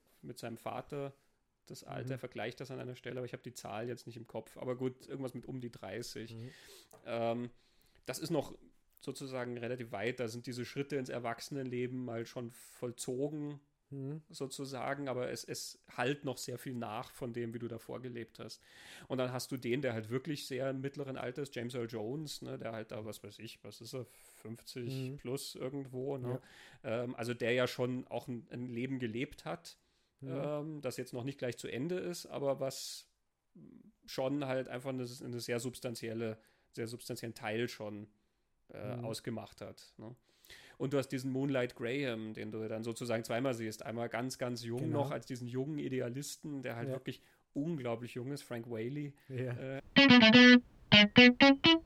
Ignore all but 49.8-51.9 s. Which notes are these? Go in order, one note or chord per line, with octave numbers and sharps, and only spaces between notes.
C#4
B3
A3
B3
G#3
B3
C#4
E4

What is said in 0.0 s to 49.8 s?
mit seinem Vater das Alter, mhm. vergleicht das an einer Stelle, aber ich habe die Zahl jetzt nicht im Kopf. Aber gut, irgendwas mit um die 30. Mhm. Ähm, das ist noch sozusagen relativ weit. Da sind diese Schritte ins Erwachsenenleben mal schon vollzogen, mhm. sozusagen, aber es, es halt noch sehr viel nach von dem, wie du davor gelebt hast. Und dann hast du den, der halt wirklich sehr mittleren Alters, James Earl Jones, ne, der halt da, was weiß ich, was ist er, 50 mhm. plus irgendwo, ne? Ja. Ähm, also der ja schon auch ein, ein Leben gelebt hat, mhm. ähm, das jetzt noch nicht gleich zu Ende ist, aber was schon halt einfach eine, eine sehr substanzielle, sehr substanziellen Teil schon äh, mhm. ausgemacht hat. Ne? Und du hast diesen Moonlight Graham, den du dann sozusagen zweimal siehst. Einmal ganz, ganz jung genau. noch als diesen jungen Idealisten, der halt ja. wirklich unglaublich jung ist. Frank Whaley ja.